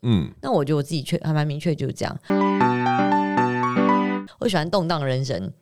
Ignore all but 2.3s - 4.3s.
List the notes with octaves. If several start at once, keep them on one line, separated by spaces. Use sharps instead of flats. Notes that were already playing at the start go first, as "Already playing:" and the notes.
Already playing: G3 D4
B5
B2 A5
G5
G3 D4
A5
B2 A5
C#6
G3 B3 D4
B5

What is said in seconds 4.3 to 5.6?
我喜欢动荡人生。